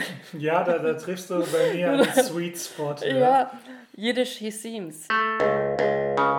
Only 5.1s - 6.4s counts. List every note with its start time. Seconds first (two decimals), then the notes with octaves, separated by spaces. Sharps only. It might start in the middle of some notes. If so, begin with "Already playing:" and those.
Already playing: A3
5.40 C#2
5.79 C#2
6.17 C#3